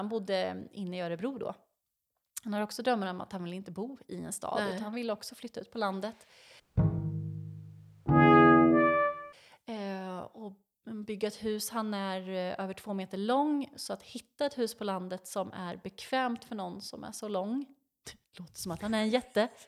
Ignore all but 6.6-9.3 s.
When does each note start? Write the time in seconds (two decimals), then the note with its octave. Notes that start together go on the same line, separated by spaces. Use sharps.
6.77 G#2 D#3 E3
8.09 E2 D3 G#4
8.70 D5